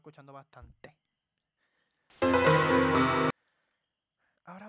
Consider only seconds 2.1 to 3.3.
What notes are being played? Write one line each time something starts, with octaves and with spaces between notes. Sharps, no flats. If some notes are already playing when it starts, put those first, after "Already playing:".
F2 C5
B4
D#3 C5
F2
C3